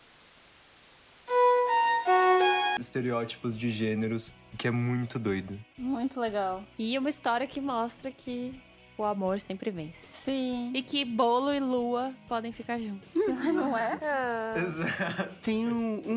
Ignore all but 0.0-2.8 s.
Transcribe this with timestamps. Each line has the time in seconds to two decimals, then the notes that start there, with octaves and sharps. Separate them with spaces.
1.28 B4
1.68 A#5
2.06 F#4
2.42 G#5